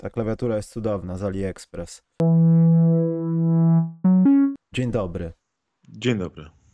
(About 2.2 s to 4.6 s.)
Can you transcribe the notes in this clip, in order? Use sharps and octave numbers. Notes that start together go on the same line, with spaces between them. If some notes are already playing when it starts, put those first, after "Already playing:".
Already playing: E3
F#3
C#4